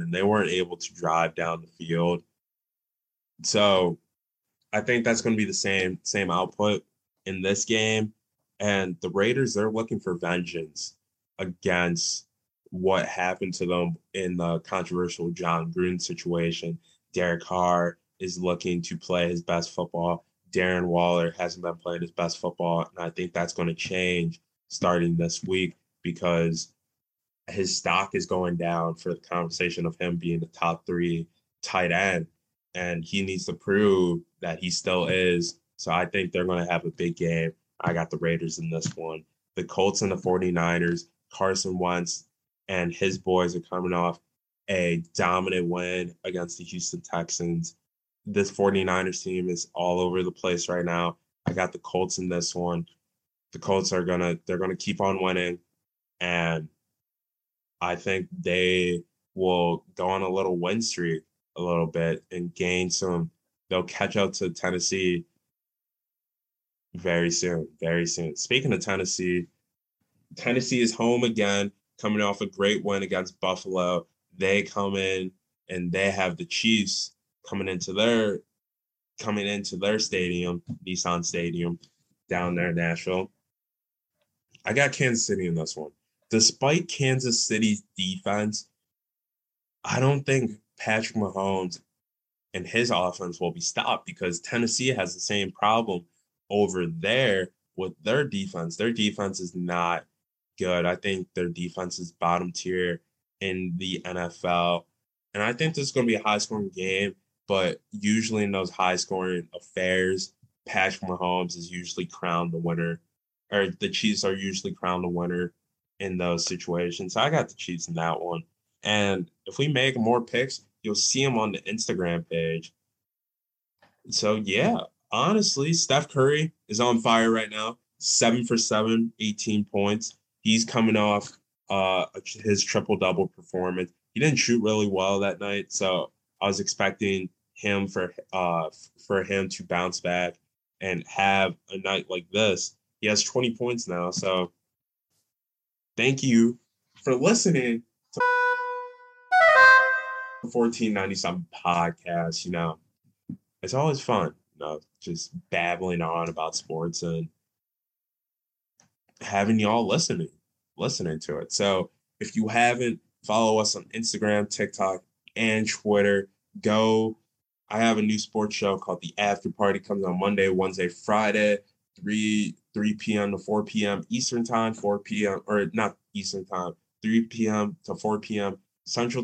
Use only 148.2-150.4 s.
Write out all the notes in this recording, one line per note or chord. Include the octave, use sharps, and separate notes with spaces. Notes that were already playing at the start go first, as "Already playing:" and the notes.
Already playing: B4
F#5
E5
D#5
C5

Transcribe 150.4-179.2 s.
1497 podcast. You know, it's always fun, you know, just babbling on about sports and having y'all listening, listening to it. So if you haven't, follow us on Instagram, TikTok, and Twitter. Go. I have a new sports show called The After Party. Comes on Monday, Wednesday, Friday, 3 3 p.m. to 4 p.m. Eastern time, 4 p.m. or not Eastern time, 3 p.m. to 4 p.m. Central